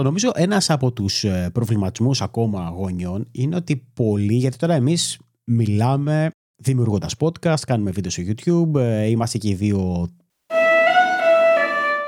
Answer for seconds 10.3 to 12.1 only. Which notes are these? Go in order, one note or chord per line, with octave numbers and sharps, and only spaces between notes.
E5
F#5
E5
D5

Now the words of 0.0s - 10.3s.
Νομίζω ένας από τους ε, προβληματισμούς ακόμα γονιών είναι ότι πολλοί, γιατί τώρα εμείς μιλάμε δημιουργώντας podcast, κάνουμε βίντεο στο YouTube, ε, είμαστε και οι δύο